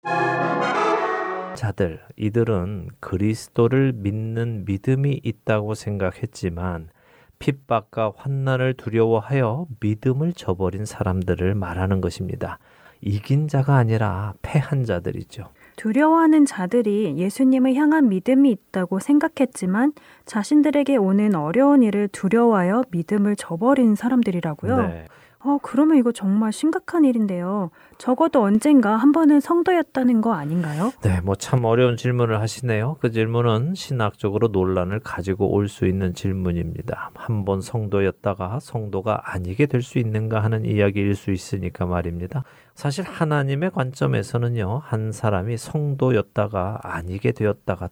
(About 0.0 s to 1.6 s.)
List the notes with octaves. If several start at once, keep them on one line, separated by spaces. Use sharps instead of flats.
C3 E3 F4 G#5
E3 F#3 G#3 B3 C#4 F4
B4 F#5 C6 D#6 F6
E4 G#4 A4 D6 E6
F#4
F#3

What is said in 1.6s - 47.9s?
자들, 이들은 그리스도를 믿는 믿음이 있다고 생각했지만 핍박과 환난을 두려워하여 믿음을 저버린 사람들을 말하는 것입니다. 이긴 자가 아니라 패한 자들이죠. 두려워하는 자들이 예수님을 향한 믿음이 있다고 생각했지만 자신들에게 오는 어려운 일을 두려워하여 믿음을 저버린 사람들이라고요. 네. 어, 그러면 이거 정말 심각한 일인데요. 적어도 언젠가 한 번은 성도였다는 거 아닌가요? 네, 뭐참 어려운 질문을 하시네요. 그 질문은 신학적으로 논란을 가지고 올수 있는 질문입니다. 한번 성도였다가 성도가 아니게 될수 있는가 하는 이야기일 수 있으니까 말입니다. 사실 하나님의 관점에서는요, 한 사람이 성도였다가 아니게 되었다가